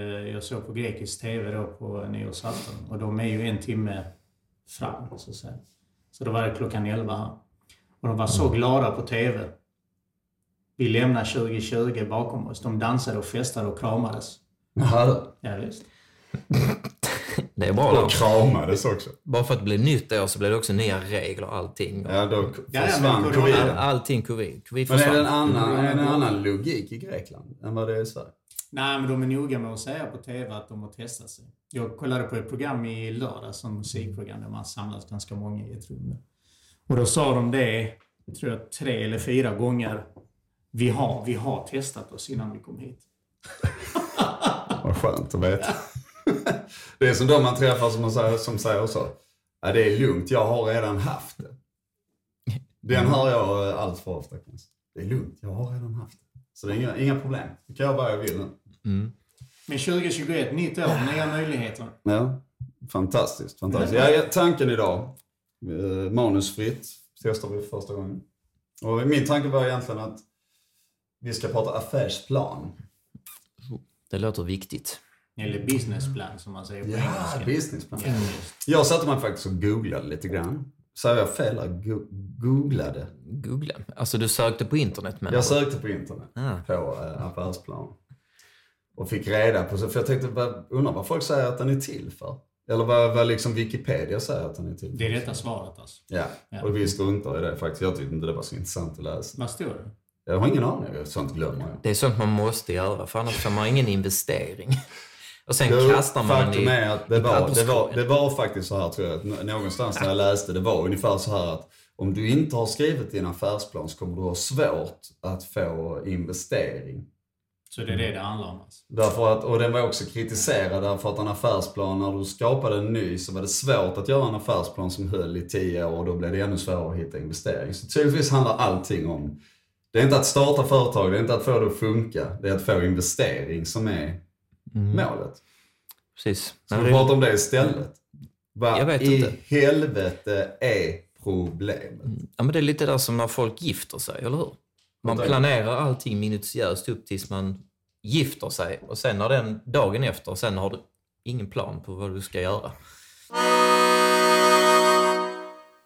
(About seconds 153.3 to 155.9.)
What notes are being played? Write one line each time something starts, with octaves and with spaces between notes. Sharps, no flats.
F#3 B3 D#4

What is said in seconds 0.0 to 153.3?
jag såg på grekisk TV då på nyårsafton. Och de är ju en timme fram, så att säga. Så då var det klockan 11 här. Och de var så glada på TV. Vi lämnar 2020 bakom oss. De dansade och festade och kramades. Jaha, Ja, visst. Det är bra då. och kramades också. Bara för att det blev nytt år så blev det också nya regler och allting. Ja, då ja, försvann men- covid. All, allting covid. covid Men är det en annan, är det en annan logik i Grekland än vad det är i Sverige? Nej, men de är noga med att säga på TV att de har testat sig. Jag kollade på ett program i lördag som musikprogram där man samlas ganska många i ett rum. Och då sa de det, tror jag, tre eller fyra gånger. Vi har, vi har testat oss innan vi kom hit. Vad skönt att veta. det är som de man träffar som, säger, som säger så. Ja, det är lugnt, jag har redan haft det. Den hör jag eh, allt för ofta. kanske. Det är lugnt, jag har redan haft det. Så det är inga, inga problem. Det kan jag vad jag vill nu. Men 2021, nytt år, nya möjligheter. Ja, fantastiskt. fantastiskt. Ja, ja, tanken idag, eh, manusfritt, testar vi för första gången. Och min tanke var egentligen att vi ska prata affärsplan. Det låter viktigt. Eller businessplan som man säger på Ja, engelska. businessplan. Ja, just. Jag satte mig faktiskt och googlade lite grann. Säger jag fel? Go- googlade? Googla. Alltså du sökte på internet menar Jag sökte på internet Ah. på äh, affärsplan. Och fick reda på, för jag tänkte, vad- undrar vad folk säger att den är till för? Eller vad, vad liksom Wikipedia säger att den är till för? Det är detta svaret alltså. Ja, Ja. och vi struntar i det faktiskt. Jag tyckte inte det var så intressant att läsa. Vad står det? Jag har ingen aning, sånt glömmer jag. Det är sånt man måste göra, för annars får man ingen investering. Och sen Jo, kastar man den Faktum i... är att det i var, det, var, det var faktiskt så här tror jag, att nå- någonstans när jag läste, det var ungefär så här att om du inte har skrivit din affärsplan så kommer du ha svårt att få investering. Så det är det det handlar om alltså. Därför att, och den var också kritiserad därför att en affärsplan, när du skapade en ny så var det svårt att göra en affärsplan som höll i tio år och då blev det ännu svårare att hitta investering. Så tydligtvis handlar allting om, det är inte att starta företag, det är inte att få det att funka, det är att få investering som är målet. Precis. Ska vi prata om det istället? Vad Jag vet i inte. helvete är problemet? Ja, men det är lite där som när folk gifter sig, eller hur? Man planerar allting minutiöst upp tills man gifter sig och sen när den dagen efter, sen har du ingen plan på vad du ska göra.